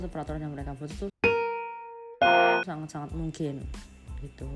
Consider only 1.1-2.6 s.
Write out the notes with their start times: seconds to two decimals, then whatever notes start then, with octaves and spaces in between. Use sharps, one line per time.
1.24 A#4 D#7
2.22 C3 F3 A#3 F5 F#6 D#7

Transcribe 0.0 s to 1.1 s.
atau peraturan yang mereka buat itu